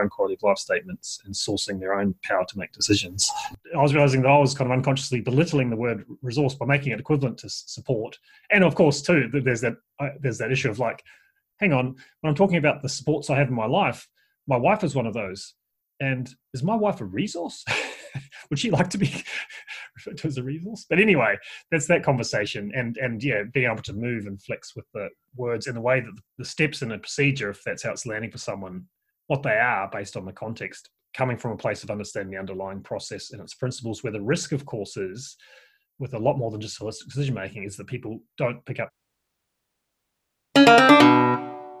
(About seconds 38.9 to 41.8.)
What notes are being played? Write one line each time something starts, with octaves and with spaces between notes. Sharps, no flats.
C#4
A#3
C4
D4
B2